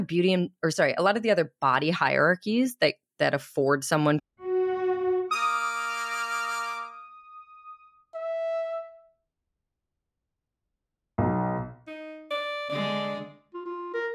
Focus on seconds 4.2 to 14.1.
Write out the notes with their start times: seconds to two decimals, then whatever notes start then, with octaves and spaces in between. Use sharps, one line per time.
4.44 F#4
5.31 A#3 D6 D#6 F6
8.14 E5
11.18 B1
11.87 D#4
12.30 D5
12.69 D3 G#3 D5
13.54 F4
13.66 F4
13.94 A#4